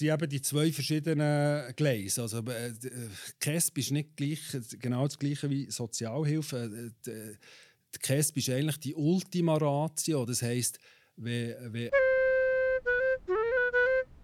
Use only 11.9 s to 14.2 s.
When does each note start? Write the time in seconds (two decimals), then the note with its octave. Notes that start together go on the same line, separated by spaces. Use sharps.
11.92 C#5
11.99 C5
12.86 B4
13.00 C5
13.28 F#4
13.35 A4
13.43 A#4
13.52 C5
13.57 B4
13.72 B4
13.86 C5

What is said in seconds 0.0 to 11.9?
sind eben die zwei verschiedenen Gleise. Also, äh, KESB ist nicht gleich, genau das gleiche wie Sozialhilfe. Äh, die KESB ist eigentlich die Ultima Ratio. Das heisst, wenn, wenn